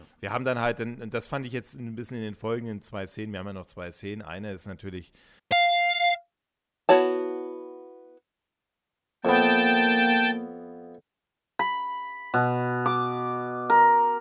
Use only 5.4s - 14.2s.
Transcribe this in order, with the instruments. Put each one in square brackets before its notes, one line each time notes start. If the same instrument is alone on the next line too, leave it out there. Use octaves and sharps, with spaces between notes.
[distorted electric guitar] F5
[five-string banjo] B3 E4 F#4 C#5 A5
[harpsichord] F2 B3 [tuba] A#3 [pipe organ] G5 A5
[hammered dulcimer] B5
B2
D6
A#4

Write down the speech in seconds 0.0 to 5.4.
Wir haben dann halt, und das fand ich jetzt ein bisschen in den folgenden zwei Szenen, wir haben ja noch zwei Szenen. Eine ist natürlich